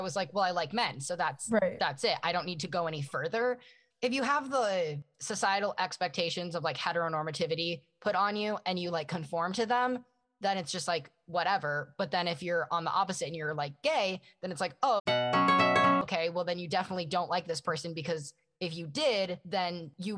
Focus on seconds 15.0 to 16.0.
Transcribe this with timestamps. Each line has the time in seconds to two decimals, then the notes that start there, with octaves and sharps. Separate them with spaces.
15.07 B2 F#5
15.33 F#3 C#4
15.48 C#5
15.59 B2 E5
15.76 C#5
15.83 F#3 C#4